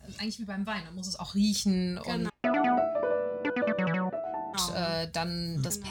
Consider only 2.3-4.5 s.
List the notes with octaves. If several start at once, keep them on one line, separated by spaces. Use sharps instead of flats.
B3 E5
D4 F#5
B3 F#5
E5
D5
B4
D5
D4 B4
B3
D5
A3
F#3
E3
F#3
E5
F#5
A5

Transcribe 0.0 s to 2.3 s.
ist eigentlich wie beim Wein, man muss es auch riechen genau.